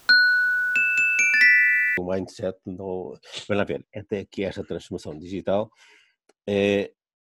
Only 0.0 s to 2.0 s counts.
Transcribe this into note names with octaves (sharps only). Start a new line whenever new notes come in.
F#6
E7
E7
D7
A6
B6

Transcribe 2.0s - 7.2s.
o mindset não. Vamos lá ver, até que esta transformação digital, é,